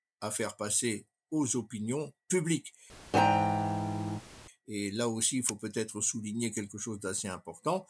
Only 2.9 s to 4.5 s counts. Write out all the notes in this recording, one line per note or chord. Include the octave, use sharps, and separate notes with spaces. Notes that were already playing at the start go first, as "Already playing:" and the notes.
G#2 E3 C5 G5 A#5